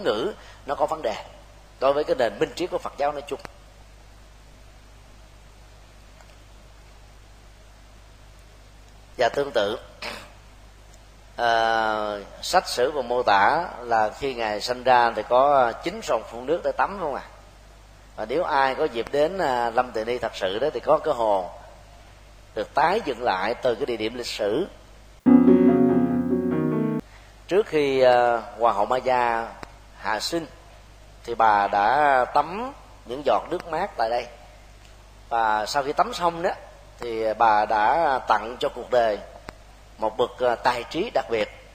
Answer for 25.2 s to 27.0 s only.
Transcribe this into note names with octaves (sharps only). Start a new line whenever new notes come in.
F2 B3 C#4
F#3
C#3
F2
F2
F#3
D#3
A3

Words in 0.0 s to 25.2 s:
ngữ nó có vấn đề. Đối với cái nền minh triết của phật giáo nói chung. Và tương tự à, sách sử và mô tả là khi ngài sinh ra thì có chín sông phun nước để tắm không à và nếu ai có dịp đến à, lâm Tự ni thật sự đó thì có cái hồ được tái dựng lại từ cái địa điểm lịch sử